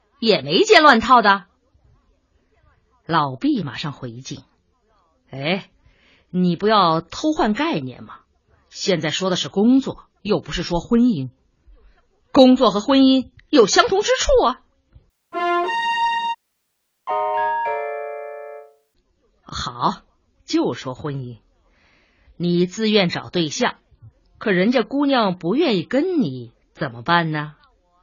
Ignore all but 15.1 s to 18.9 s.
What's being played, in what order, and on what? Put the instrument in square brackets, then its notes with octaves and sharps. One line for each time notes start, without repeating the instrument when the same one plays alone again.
[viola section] F4
A#5
[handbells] G#4 D#5 F#5 A#5 C6
A#5 G#6
A4 C#5 D5 F5 D7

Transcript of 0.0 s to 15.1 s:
也没见乱套的。”老毕马上回敬：“哎，你不要偷换概念嘛！现在说的是工作，又不是说婚姻。工作和婚姻有相同之处啊。